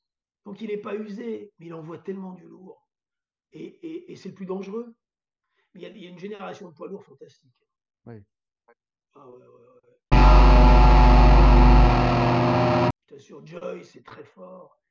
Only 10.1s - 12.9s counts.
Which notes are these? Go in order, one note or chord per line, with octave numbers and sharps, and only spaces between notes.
G1 F2 B2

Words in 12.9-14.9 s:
Je t'assure, Joyce c'est très fort.